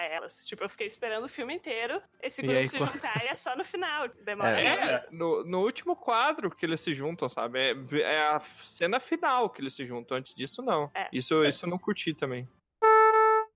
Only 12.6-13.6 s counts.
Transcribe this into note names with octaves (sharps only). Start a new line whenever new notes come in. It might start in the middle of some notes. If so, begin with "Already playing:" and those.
A4
A4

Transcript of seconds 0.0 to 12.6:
elas. Tipo, eu fiquei esperando o filme inteiro esse E grupo aí, se juntar e é só no final. Demora É. É, no, no último quadro que eles se juntam, sabe? É, é a cena final que eles se juntam. Antes disso, não. É. Isso, isso eu não curti também.